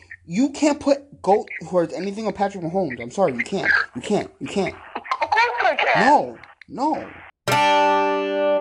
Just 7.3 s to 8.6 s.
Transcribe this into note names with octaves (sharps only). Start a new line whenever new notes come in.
G3 D4